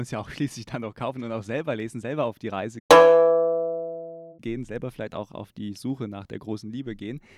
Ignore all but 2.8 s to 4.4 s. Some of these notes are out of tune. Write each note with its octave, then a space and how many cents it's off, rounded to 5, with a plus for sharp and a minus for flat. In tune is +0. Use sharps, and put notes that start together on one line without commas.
E3 +10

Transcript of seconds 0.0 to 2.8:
es ja auch schließlich dann auch kaufen und auch selber lesen, selber auf die Reise